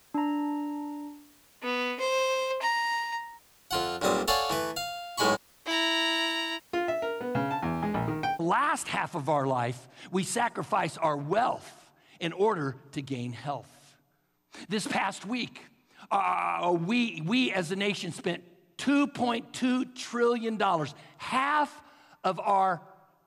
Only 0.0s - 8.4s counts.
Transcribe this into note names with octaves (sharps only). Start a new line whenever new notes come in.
D4 A#5
B3
C5
A#5
F2 F4 F#5
B1 A#2 G3 C4 D#6
A4 C#5 D5 F5 F#5 G#5
E3 A3 B4
F5
B1 A2 G#3 G#5 B5 C#6
E4 A#5
F4
E5
A#4
B3
C#3
A5
E2
G#3
A#1
D#3
G5